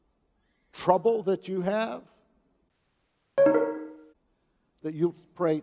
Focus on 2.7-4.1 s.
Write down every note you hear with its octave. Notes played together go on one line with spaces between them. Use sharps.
C#5
D#4
A#4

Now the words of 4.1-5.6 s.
that you pray